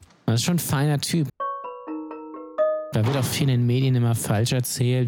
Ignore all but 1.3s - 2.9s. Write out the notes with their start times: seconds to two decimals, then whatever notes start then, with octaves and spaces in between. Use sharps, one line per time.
1.40 B4 C#5 C#6
1.64 B4 B5
1.87 D#4 A#4 A#5
2.11 A#4 A#5
2.34 G4 B4
2.58 D#5 D#6